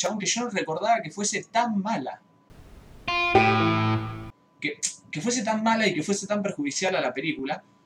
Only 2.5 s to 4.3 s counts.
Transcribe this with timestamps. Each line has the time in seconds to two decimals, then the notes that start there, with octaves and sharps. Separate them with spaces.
3.08 F4
3.35 A2 G4
3.60 E3